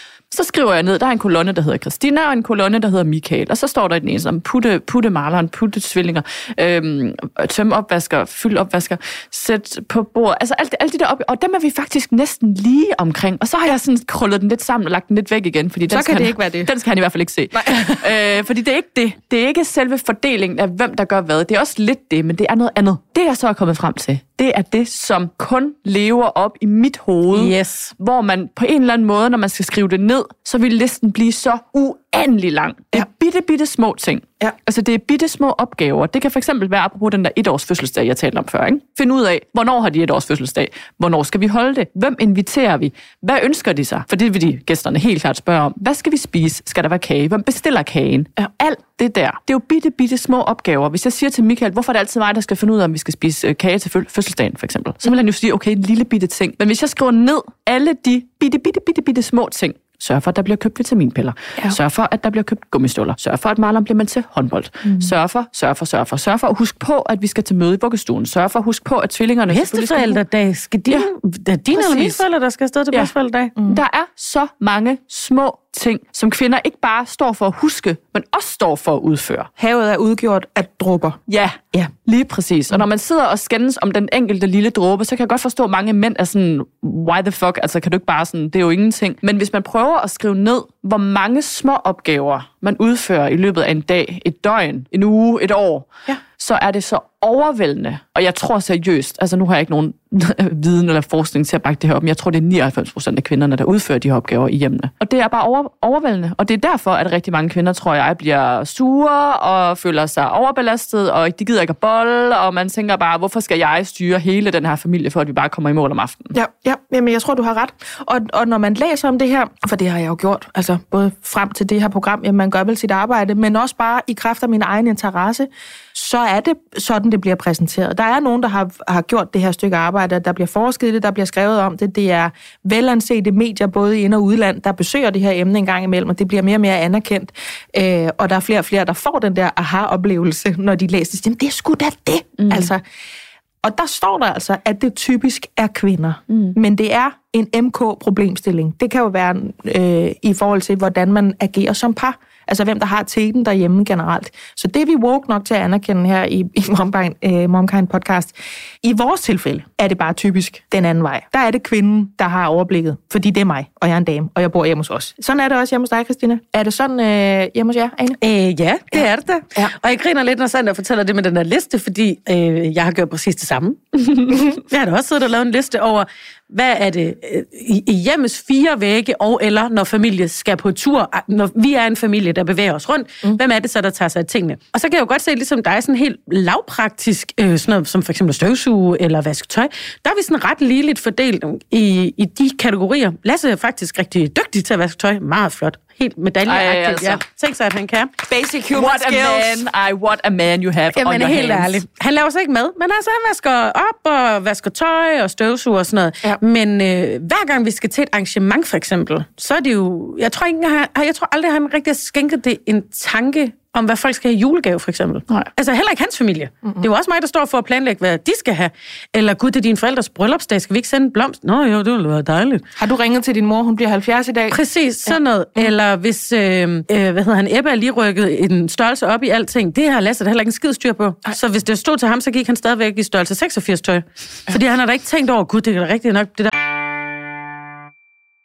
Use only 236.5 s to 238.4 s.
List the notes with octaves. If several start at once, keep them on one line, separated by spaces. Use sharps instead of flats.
D3 D4 D7